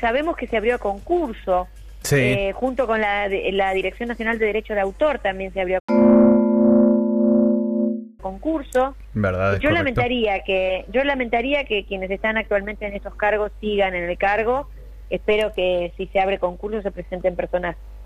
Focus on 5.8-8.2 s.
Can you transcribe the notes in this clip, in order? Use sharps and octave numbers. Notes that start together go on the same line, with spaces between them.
A3 B3 F4 C5 D5